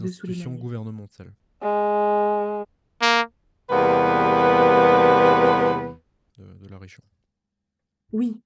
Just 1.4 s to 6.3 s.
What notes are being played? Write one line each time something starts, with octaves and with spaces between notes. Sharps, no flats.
G#3
A#3
E2 C3 G3 A#3 B3 B4